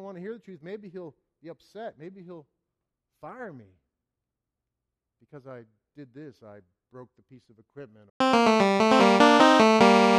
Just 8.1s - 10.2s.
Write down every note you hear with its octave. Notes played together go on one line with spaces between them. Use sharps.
C4
A#3
A3
G3
A3
C4
G3 A#3
A#3 D4
C4 D#4
A3
G3 A#3